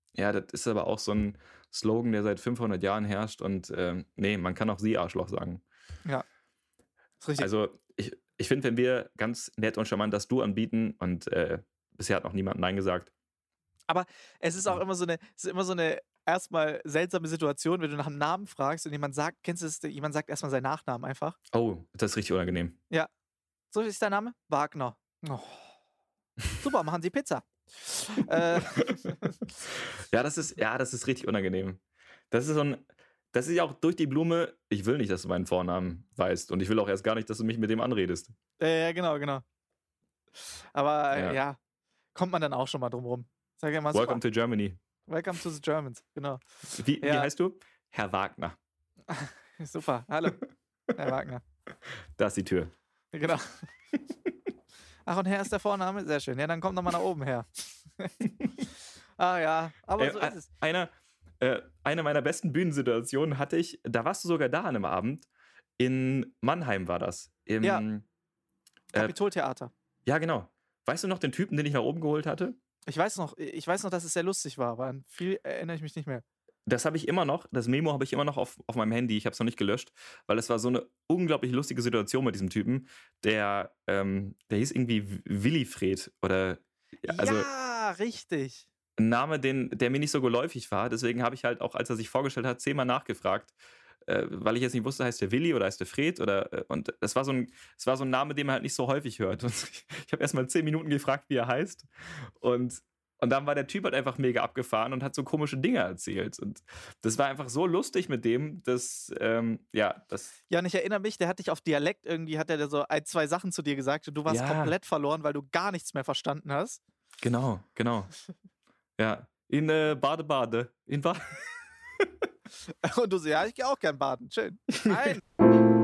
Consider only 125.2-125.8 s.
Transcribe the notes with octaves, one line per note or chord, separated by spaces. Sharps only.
A#2 A3 C4 E4